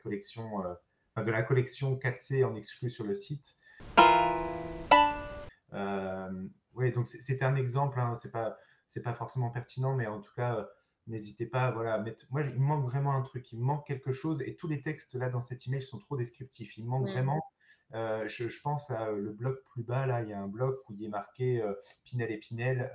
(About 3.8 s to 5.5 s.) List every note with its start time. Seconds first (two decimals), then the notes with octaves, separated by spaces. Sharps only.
3.97 E3 F4 A#4 F5
4.91 D4 A5 B5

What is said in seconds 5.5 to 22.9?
Oui, donc c'est un exemple, hein, c'est pas, pas forcément pertinent, mais en tout cas, n'hésitez pas voilà, à mettre. Moi, il me manque vraiment un truc, il me manque quelque chose, et tous les textes là dans cet email sont trop descriptifs. Il me manque vraiment. Euh, je, pense à le bloc plus bas, là, il y a un bloc où il est marqué euh, Pinel et Pinel.